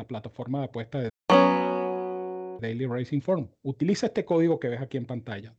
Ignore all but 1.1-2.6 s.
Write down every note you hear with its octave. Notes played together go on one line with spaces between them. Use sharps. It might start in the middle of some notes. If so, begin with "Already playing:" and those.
F#3 B3 C#4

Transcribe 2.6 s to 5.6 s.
Daily Racing Form. Utiliza este código que ves aquí en pantalla,